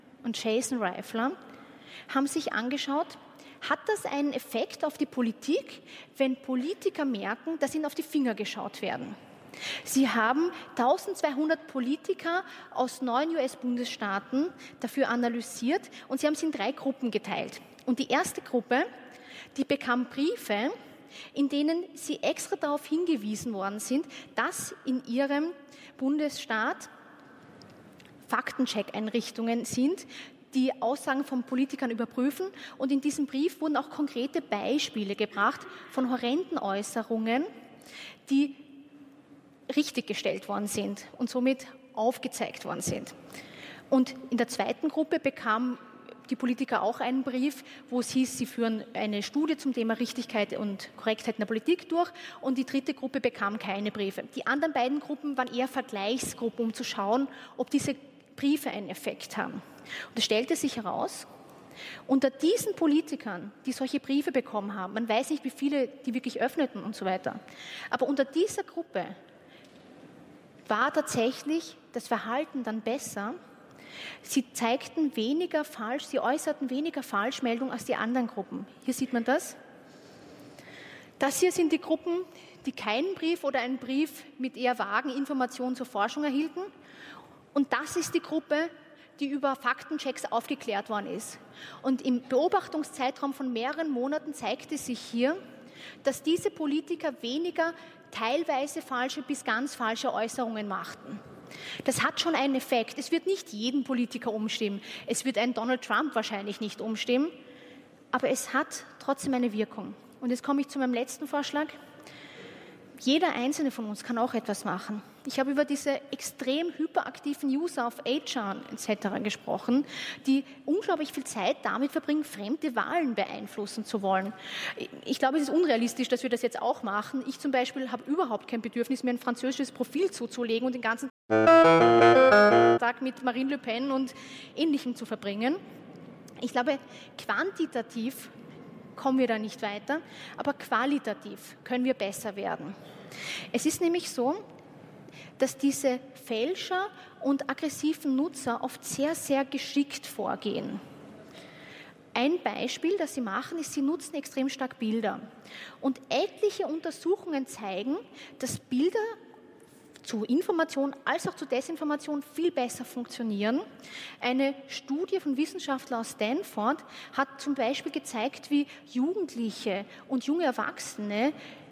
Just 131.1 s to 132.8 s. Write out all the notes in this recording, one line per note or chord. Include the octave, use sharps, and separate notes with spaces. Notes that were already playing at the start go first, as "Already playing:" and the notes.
A2
E4
E3
A#2
A#2
C4
G#3
A#2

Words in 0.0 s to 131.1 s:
und Jason Reifler haben sich angeschaut, hat das einen Effekt auf die Politik, wenn Politiker merken, dass ihnen auf die Finger geschaut werden? Sie haben 1200 Politiker aus neun US-Bundesstaaten dafür analysiert und sie haben sie in drei Gruppen geteilt. Und die erste Gruppe, die bekam Briefe, in denen sie extra darauf hingewiesen worden sind, dass in ihrem Bundesstaat Faktencheck-Einrichtungen sind, die Aussagen von Politikern überprüfen. Und in diesem Brief wurden auch konkrete Beispiele gebracht von horrenden Äußerungen, die richtiggestellt worden sind und somit aufgezeigt worden sind. Und in der zweiten Gruppe bekam die Politiker auch einen Brief, wo es hieß, sie führen eine Studie zum Thema Richtigkeit und Korrektheit in der Politik durch und die dritte Gruppe bekam keine Briefe. Die anderen beiden Gruppen waren eher Vergleichsgruppen, um zu schauen, ob diese Briefe einen Effekt haben. Und es stellte sich heraus, unter diesen Politikern, die solche Briefe bekommen haben, man weiß nicht, wie viele die wirklich öffneten und so weiter, aber unter dieser Gruppe war tatsächlich das Verhalten dann besser. Sie zeigten weniger falsch, sie äußerten weniger Falschmeldungen als die anderen Gruppen. Hier sieht man das. Das hier sind die Gruppen, die keinen Brief oder einen Brief mit eher vagen Informationen zur Forschung erhielten. Und das ist die Gruppe, die über Faktenchecks aufgeklärt worden ist. Und im Beobachtungszeitraum von mehreren Monaten zeigte sich hier, dass diese Politiker weniger teilweise falsche bis ganz falsche Äußerungen machten. Das hat schon einen Effekt. Es wird nicht jeden Politiker umstimmen. Es wird einen Donald Trump wahrscheinlich nicht umstimmen. Aber es hat trotzdem eine Wirkung. Und jetzt komme ich zu meinem letzten Vorschlag. Jeder einzelne von uns kann auch etwas machen. Ich habe über diese extrem hyperaktiven User auf HR etc. gesprochen, die unglaublich viel Zeit damit verbringen, fremde Wahlen beeinflussen zu wollen. Ich glaube, es ist unrealistisch, dass wir das jetzt auch machen. Ich zum Beispiel habe überhaupt kein Bedürfnis, mir ein französisches Profil zuzulegen und den ganzen